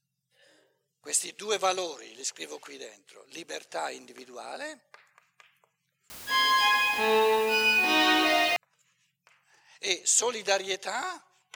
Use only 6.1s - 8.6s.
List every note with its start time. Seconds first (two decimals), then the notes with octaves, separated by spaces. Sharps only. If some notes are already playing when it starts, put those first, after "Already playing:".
6.29 C6 G#6
6.63 G#5
6.97 A3
7.49 F#6 D#7
7.80 D#4 F#4
8.23 D#5 F5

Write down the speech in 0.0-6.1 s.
Questi due valori li scrivo qui dentro, libertà individuale